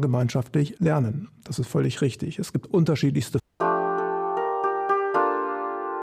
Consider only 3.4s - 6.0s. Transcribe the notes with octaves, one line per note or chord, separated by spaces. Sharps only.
F3 A3 D4 G4
A4
A#4
G4
G4
A#3 D4 F4 A4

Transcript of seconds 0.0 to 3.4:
gemeinschaftlich lernen. Das ist völlig richtig. Es gibt unterschiedlichste